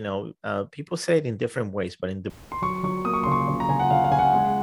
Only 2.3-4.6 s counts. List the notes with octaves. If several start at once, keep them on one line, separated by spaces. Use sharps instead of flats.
C6
F#3 C#6
F#3 C#6
A#3 D#6
C#6
C#3 C6
C#6
C#3
A#5
C#3 G#5
F#5
C#3 F5
F5
C#3 G#5
F#5
G#3